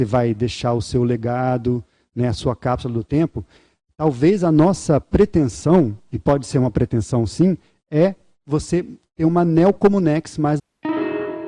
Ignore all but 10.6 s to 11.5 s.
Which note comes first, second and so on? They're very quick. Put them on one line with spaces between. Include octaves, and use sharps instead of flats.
D#4 E4 D#5 G#4 F#4